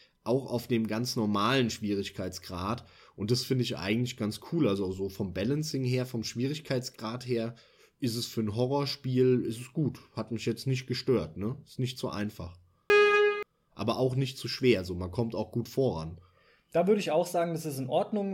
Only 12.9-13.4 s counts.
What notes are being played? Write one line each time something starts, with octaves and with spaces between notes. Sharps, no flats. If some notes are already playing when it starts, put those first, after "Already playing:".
Already playing: G#4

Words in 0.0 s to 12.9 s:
auch auf dem ganz normalen Schwierigkeitsgrad. Und das finde ich eigentlich ganz cool. Also so vom Balancing her, vom Schwierigkeitsgrad her, ist es für ein Horrorspiel, ist es gut. Hat mich jetzt nicht gestört, ne? Ist nicht so einfach.